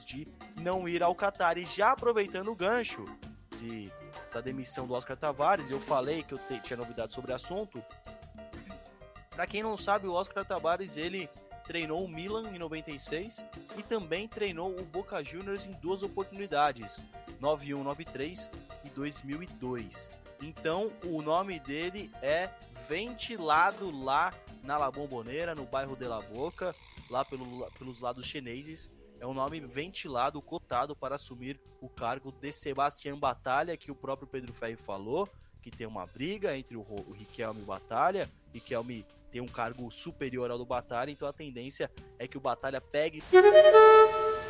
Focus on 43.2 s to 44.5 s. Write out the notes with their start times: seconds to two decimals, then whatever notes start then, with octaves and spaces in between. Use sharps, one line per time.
43.33 F#4
43.43 G#4
43.53 D#5
43.63 D#5
43.73 A4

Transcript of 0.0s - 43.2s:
de não ir ao Catar. E já aproveitando o gancho, se essa demissão do Oscar Tavares, eu falei que eu tinha novidade sobre o assunto. Para quem não sabe, o Oscar Tavares ele treinou o Milan em 96 e também treinou o Boca Juniors em duas oportunidades, 91, 93 e 2002. Então, o nome dele é ventilado lá na La Bombonera, no bairro de La Boca, lá pelo, pelos lados chineses. É um nome ventilado, cotado para assumir o cargo de Sebastião Batalha, que o próprio Pedro Ferri falou, que tem uma briga entre o, o Riquelme e o Batalha. Riquelme tem um cargo superior ao do Batalha, então a tendência é que o Batalha pegue